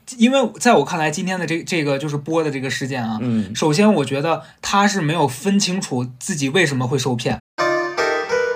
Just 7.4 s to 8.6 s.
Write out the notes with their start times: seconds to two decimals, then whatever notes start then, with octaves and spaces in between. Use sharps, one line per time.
7.58 D#4 F4 D5 D#5
7.98 D#4 G4 A4 A#4 D#5 E5
8.29 A#4 B4